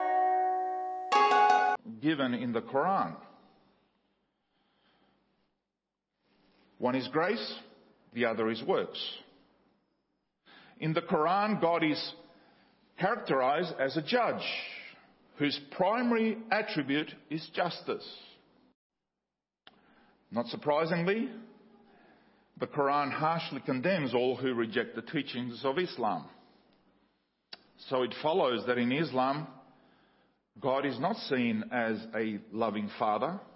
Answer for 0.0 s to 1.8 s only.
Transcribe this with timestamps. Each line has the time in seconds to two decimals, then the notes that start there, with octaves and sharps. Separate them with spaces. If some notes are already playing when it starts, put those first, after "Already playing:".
Already playing: D#4 F#4 C#5
1.12 C#5 G#5
1.15 G#4
1.31 F#5
1.50 F#5